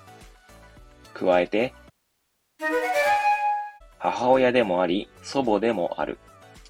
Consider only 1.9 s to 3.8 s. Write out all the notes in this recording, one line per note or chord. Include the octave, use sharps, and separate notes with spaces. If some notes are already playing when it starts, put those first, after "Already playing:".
D#4
B4
F#5
D5
G#5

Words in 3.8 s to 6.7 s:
母親でもあり、祖母でもある。